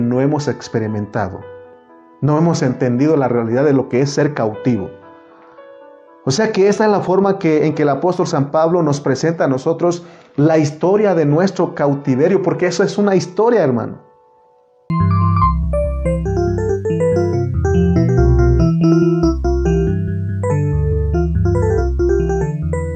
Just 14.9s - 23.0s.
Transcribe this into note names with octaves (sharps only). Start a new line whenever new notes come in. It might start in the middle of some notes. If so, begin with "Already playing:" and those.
Already playing: E3 C6
G2
D6
E3
D6
C2 C6
C2
D5
C2
E3 C5
G2 G4
F4
G2
A4
G2 G4
A4
E3
B4
G2 F4
C3 F4
E2
G4
F3
B2 E4
G4
C2 F4
B2 F4
E3 E4
E3 E4
F4
E3
C2 E4
C2 F4
E3 G4
G2
G2
G2
B4
D3 A4
D2
D2
E3 F4
G2
F4
G2 B4
A4
G4
C2 F4
C2 F4
G4
E3
G4
D3 A4
E2
B4